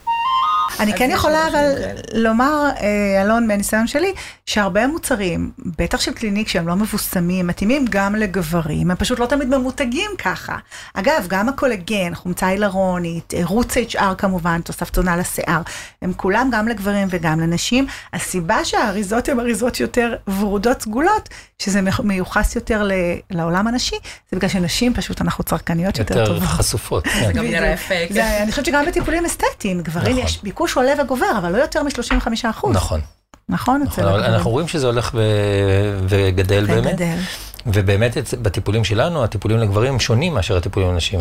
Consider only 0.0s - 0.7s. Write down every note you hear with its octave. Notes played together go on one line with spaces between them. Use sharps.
A#5
C6
D#6